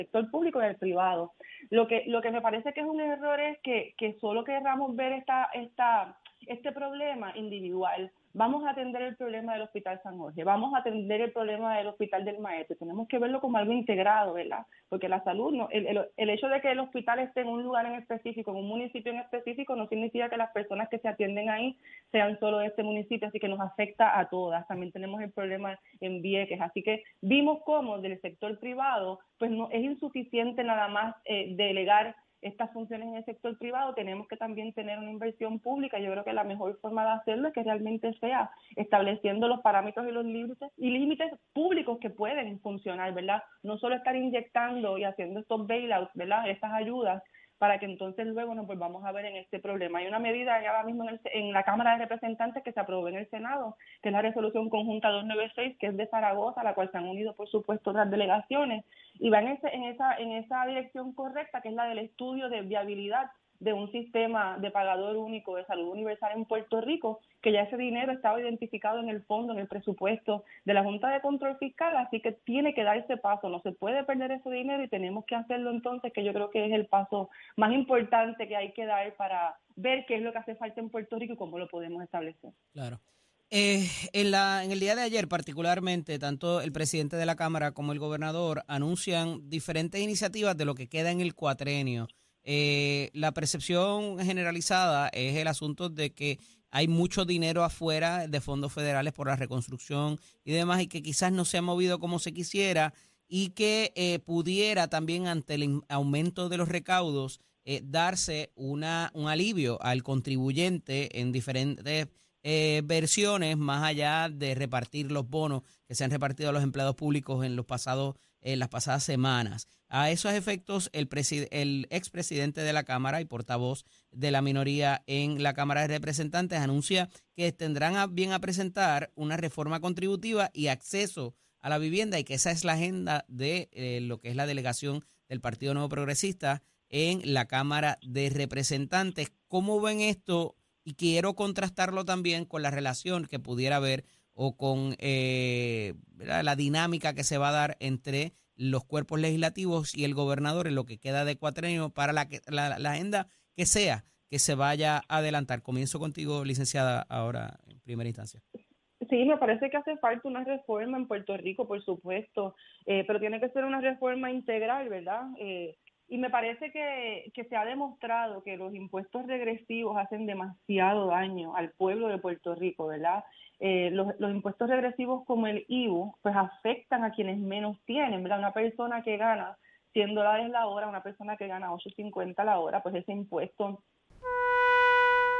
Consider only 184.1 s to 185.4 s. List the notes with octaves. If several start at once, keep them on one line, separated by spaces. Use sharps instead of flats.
B4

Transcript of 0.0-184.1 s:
sector público y al privado. Lo que, lo que me parece que es un error es que, que solo querramos ver esta, esta, este problema individual vamos a atender el problema del Hospital San Jorge, vamos a atender el problema del Hospital del Maestro, tenemos que verlo como algo integrado, ¿verdad? Porque la salud, no, el, el, hecho de que el hospital esté en un lugar en específico, en un municipio en específico, no significa que las personas que se atienden ahí sean solo de este municipio, así que nos afecta a todas. También tenemos el problema en Vieques, así que vimos cómo del sector privado, pues no es insuficiente nada más eh, delegar estas funciones en el sector privado, tenemos que también tener una inversión pública. Yo creo que la mejor forma de hacerlo es que realmente sea estableciendo los parámetros y los límites y límites públicos que pueden funcionar, ¿verdad? No solo estar inyectando y haciendo estos bailouts, ¿verdad? Estas ayudas, para que entonces luego nos volvamos a ver en este problema. Hay una medida ahora mismo en, la Cámara de Representantes que se aprobó en el Senado, que es la resolución conjunta 296, que es de Zaragoza, a la cual se han unido, por supuesto, otras delegaciones, y va en, ese, en, esa, en esa dirección correcta, que es la del estudio de viabilidad de un sistema de pagador único de salud universal en Puerto Rico, que ya ese dinero estaba identificado en el fondo, en el presupuesto de la Junta de Control Fiscal, así que tiene que dar ese paso, no se puede perder ese dinero y tenemos que hacerlo entonces, que yo creo que es el paso más importante que hay que dar para ver qué es lo que hace falta en Puerto Rico y cómo lo podemos establecer. Claro. Eh, en, la, en el día de ayer, particularmente, tanto el presidente de la Cámara como el gobernador anuncian diferentes iniciativas de lo que queda en el cuatrenio eh, la percepción generalizada es el asunto de que hay mucho dinero afuera de fondos federales por la reconstrucción y demás, y que quizás no se ha movido como se quisiera, y que eh, pudiera también ante el aumento de los recaudos eh, darse una, un alivio al contribuyente en diferentes versiones, más allá de repartir los bonos que se han repartido a los empleados públicos en los pasados en las pasadas semanas. A esos efectos, el, expresidente de la Cámara y portavoz de la minoría en la Cámara de Representantes anuncia que tendrán a bien a presentar una reforma contributiva y acceso a la vivienda y que esa es la agenda de eh, lo que es la delegación del Partido Nuevo Progresista en la Cámara de Representantes. ¿Cómo ven esto? Y quiero contrastarlo también con la relación que pudiera haber o con eh, la dinámica que se va a dar entre los cuerpos legislativos y el gobernador en lo que queda de cuatrenio para la, la, agenda que sea, que se vaya a adelantar. Comienzo contigo, licenciada, ahora en primera instancia. Sí, me parece que hace falta una reforma en Puerto Rico, por supuesto, eh, pero tiene que ser una reforma integral, ¿verdad? Eh, y me parece que, que se ha demostrado que los impuestos regresivos hacen demasiado daño al pueblo de Puerto Rico, ¿verdad? Eh, los, los, impuestos regresivos como el IVU, pues afectan a quienes menos tienen, ¿verdad? Una persona que gana 100 dólares la hora, una persona que gana 8.50 la hora, pues ese impuesto